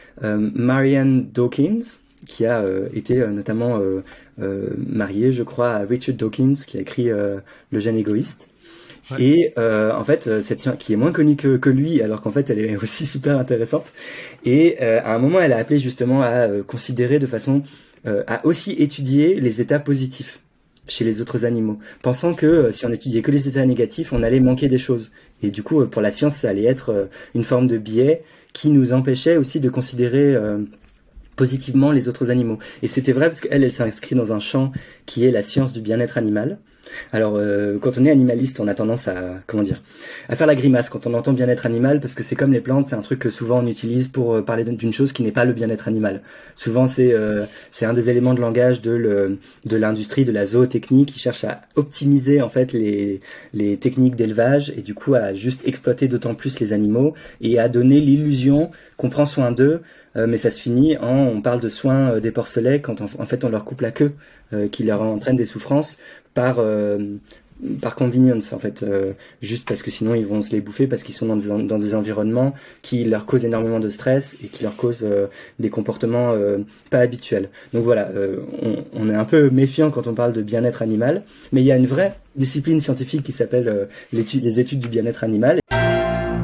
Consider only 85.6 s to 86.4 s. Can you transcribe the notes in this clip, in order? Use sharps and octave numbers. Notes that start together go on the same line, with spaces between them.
A#1 F4 G4 A#4 E5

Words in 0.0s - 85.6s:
Marianne Dawkins, qui a été notamment mariée, je crois, à Richard Dawkins, qui a écrit Le gène égoïste. Et en fait, cette qui est moins connue que, que lui, alors qu'en fait, elle est aussi super intéressante. Et à un moment, elle a appelé justement à considérer de façon à aussi étudier les états positifs chez les autres animaux, pensant que euh, si on étudiait que les états négatifs, on allait manquer des choses. Et du coup, euh, pour la science, ça allait être euh, une forme de biais qui nous empêchait aussi de considérer positivement les autres animaux. Et c'était vrai parce qu'elle, elle s'inscrit dans un champ qui est la science du bien-être animal. Alors, euh, quand on est animaliste, on a tendance à comment dire, à faire la grimace quand on entend bien-être animal, parce que c'est comme les plantes, c'est un truc que souvent on utilise pour euh, parler d'une chose qui n'est pas le bien-être animal. Souvent, c'est euh, c'est un des éléments de langage de le, de l'industrie, de la zootechnie, qui cherche à optimiser en fait les les techniques d'élevage et du coup à juste exploiter d'autant plus les animaux et à donner l'illusion qu'on prend soin d'eux mais ça se finit en on parle de soins des porcelets quand en fait on leur coupe la queue qui leur entraîne des souffrances par euh, par convenience en fait, euh, juste parce que sinon ils vont se les bouffer parce qu'ils sont dans des, dans des environnements qui leur causent énormément de stress et qui leur causent euh, des comportements pas habituels. Donc voilà, on, on, est un peu méfiant quand on parle de bien-être animal, mais il y a une vraie discipline scientifique qui s'appelle les études du bien-être animal